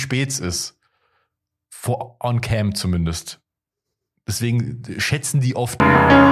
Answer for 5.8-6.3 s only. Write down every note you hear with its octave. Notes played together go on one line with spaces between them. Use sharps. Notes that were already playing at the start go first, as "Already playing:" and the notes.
Already playing: F1 C#3 G#3
F1
C#4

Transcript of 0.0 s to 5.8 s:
spät es ist. Vor, on cam zumindest. Deswegen schätzen die oft